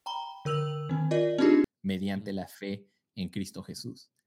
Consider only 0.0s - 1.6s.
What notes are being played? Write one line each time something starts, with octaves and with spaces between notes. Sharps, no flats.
G5 A#5 B5 G7
D3 A#4 E6 F7 F#7
D#3 C4
F4 A#4 D5 D#5
C4 D4 D#4 F4 G4 G#4